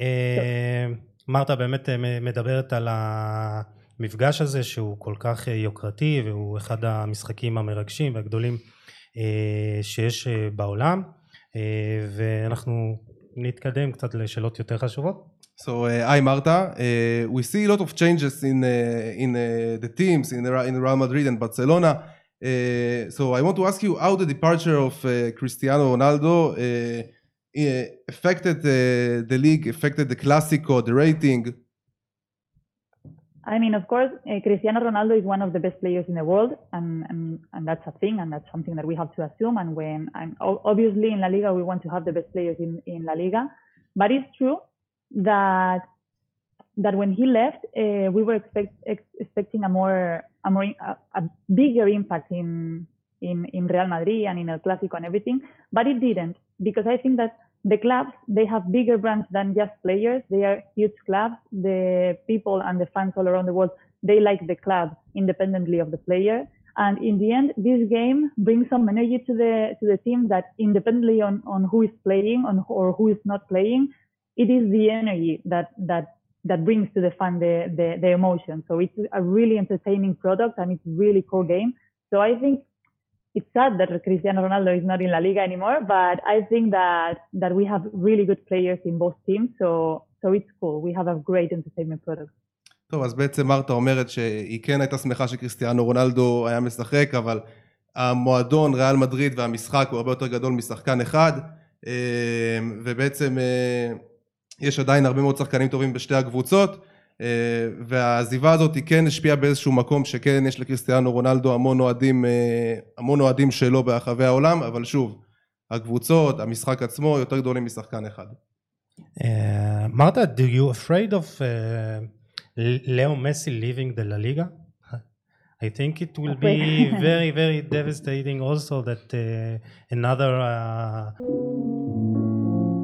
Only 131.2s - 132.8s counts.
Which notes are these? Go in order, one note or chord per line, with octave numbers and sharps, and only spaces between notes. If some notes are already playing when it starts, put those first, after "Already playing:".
Already playing: B3
C#3
A#3
A2
C#4
F3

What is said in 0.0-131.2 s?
אה, מרתה באמת אה, מדברת על המפגש הזה שהוא כל כך אה, יוקרתי והוא אחד המשחקים המרגשים והגדולים אה, שיש אה, בעולם אה, ואנחנו נתקדם קצת לשאלות יותר חשובות. So, uh, hi Marta. Uh, we see a lot of changes in uh, in uh, the teams in, in Real Madrid and Barcelona. Uh, so I want to ask you how the departure of uh, Cristiano Ronaldo uh, affected the league, affected the Clásico, the rating. I mean, of course, Cristiano Ronaldo is one of the best players in the world, and, and, and that's a thing, and that's something that we have to assume. And when, and obviously in La Liga, we want to have the best players in, in La Liga. But it's true that that when he left, we were expect, ex- expecting a more a more a, a bigger impact in in in Real Madrid and in El Clásico and everything, but it didn't because I think that the clubs they have bigger brands than just players. They are huge clubs. The people and the fans all around the world they like the club independently of the player. And in the end, this game brings some energy to the to the team that independently on on who is playing on or who is not playing, it is the energy that that that brings to the fan the, the, the emotion. So it's a really entertaining product and it's really cool game. So I think it's sad that Cristiano Ronaldo is not in La Liga anymore, but I think that, that we have really good players in both teams. So, so it's cool. We have a great entertainment product. טוב, אז בעצם מרתה אומרת שהיא כן הייתה שמחה שקריסטיאנו רונלדו היה משחק, אבל המועדון, ריאל מדריד והמשחק הוא הרבה יותר גדול משחקן אחד, אה, ובעצם אה, יש עדיין הרבה מאוד שחקנים טובים בשתי הקבוצות, אה, והעזיבה הזאת היא כן השפיעה באיזשהו מקום שכן יש לקריסטיאנו רונלדו המון אוהדים, אה, המון אוהדים שלו ברחבי העולם, אבל שוב, הקבוצות, המשחק עצמו יותר גדולים משחקן אחד. Uh, Marta, do you afraid of uh, Leo Messi leaving the La Liga? I think it will be very, very devastating. Also, that uh, another uh,